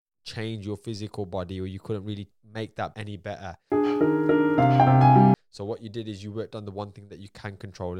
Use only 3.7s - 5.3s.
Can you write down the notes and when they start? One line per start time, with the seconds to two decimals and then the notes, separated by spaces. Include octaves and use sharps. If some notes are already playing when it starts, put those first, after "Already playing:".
3.72 D4 G#4
4.00 D#3 A#4
4.29 D4 A#4
4.58 C3 F5
4.80 G5
4.87 C3
5.01 G#5
5.15 G3